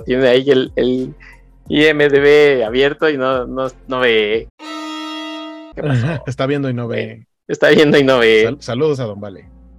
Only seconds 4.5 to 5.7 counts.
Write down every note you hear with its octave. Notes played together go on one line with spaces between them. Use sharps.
D#4 E5